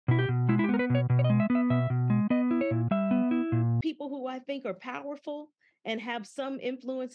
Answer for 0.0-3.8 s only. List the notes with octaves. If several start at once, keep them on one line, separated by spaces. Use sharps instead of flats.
B2 E4
G4
B2
G#3 E4
E4
G4
B3 A#4
B4
B2 C#5
B2
C#5
D#5
G#3
E5
B3
E5
B2 E5
B2
G#3
B3 D#5
E4
C#5
A#2
G3 E5
B3
E4
A#2